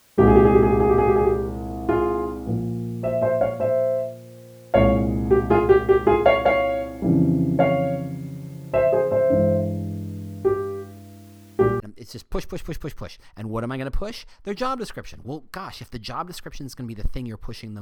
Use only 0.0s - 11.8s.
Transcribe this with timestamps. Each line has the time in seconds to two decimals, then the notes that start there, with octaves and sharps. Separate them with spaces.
0.18 C2 A#2 G#3 G4
0.27 G#4
0.36 G4
0.45 G#4
0.54 G4
0.63 G#4
0.71 G4
0.80 G#4
0.89 G4
0.98 G#4
1.08 G4
1.16 G#4
1.25 G4
1.89 F4 G#4
2.46 A#2 F3 A#3
3.03 C5 E5
3.22 C5 E5
3.41 C#5 F5
3.60 C5 E5
4.74 C2 A#2 G#3 C#5 F5
5.31 G4
5.50 F4 G#4
5.69 G4
5.89 G4
6.07 F4 G#4
6.26 C#5 F5
6.45 C#5 F5
7.02 F2 C#3 E3 G3
7.59 C#5 F5
8.73 C5 E5
8.92 G#4 C5
9.11 C5 E5
9.30 G2 E3 G#3
10.45 G4
11.59 A#2 G3 G4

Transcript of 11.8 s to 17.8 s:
it's just push, push, push, push, push. And what am I going to push? Their job description. Well, gosh, if the job description is going to be the thing you're pushing the